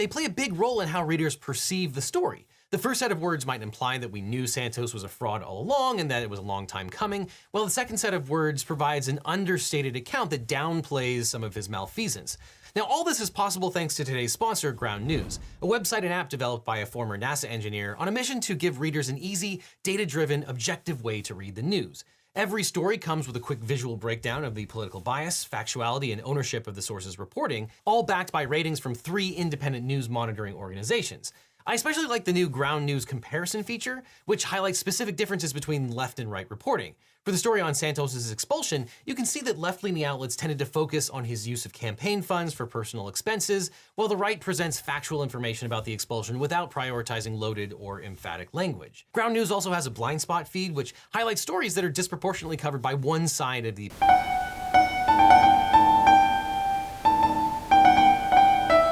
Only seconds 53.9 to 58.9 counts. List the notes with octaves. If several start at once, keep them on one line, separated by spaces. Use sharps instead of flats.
G5
F#5
F#5
A5
G5
F#5
G5
A5
G5
A5
A5
G5
F#5
G5
F#5
G5
E5